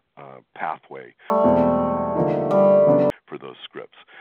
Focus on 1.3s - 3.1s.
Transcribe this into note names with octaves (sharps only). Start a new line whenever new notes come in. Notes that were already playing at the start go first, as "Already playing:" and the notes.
Already playing: G3 A3
E2 B2 G#3 C4
D3 F3 A#3 D#4
G3
C#3 F#3 B3 D4